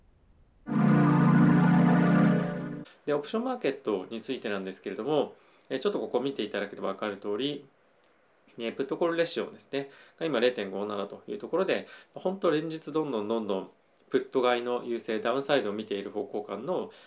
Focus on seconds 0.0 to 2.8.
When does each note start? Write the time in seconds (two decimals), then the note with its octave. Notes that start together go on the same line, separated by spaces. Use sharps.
0.64 D3 F3 G#3 A#3 B3 D4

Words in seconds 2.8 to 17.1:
で、オプションマーケットについてなんですけれども、ちょっとここ見ていただければ分かる通り、プットコールレシオですね、が今0.57というところで、本当連日どんどんどんどん プット買いの優勢ダウンサイドを見ている方向感の、